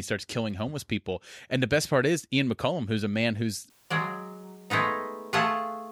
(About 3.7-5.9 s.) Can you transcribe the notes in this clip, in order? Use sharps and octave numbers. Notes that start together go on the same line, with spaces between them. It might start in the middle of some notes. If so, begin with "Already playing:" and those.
F#3 G#3 D5
G#3 A3 B3 D#4
A3 F4 G#4 F#5 G#5 A5